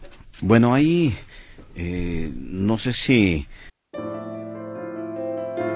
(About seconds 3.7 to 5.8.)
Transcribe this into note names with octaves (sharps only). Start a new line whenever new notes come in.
A2 F3 D5
E5
D5
C5
A2 F3 F4
E4
C4
E4
A2 F3 F4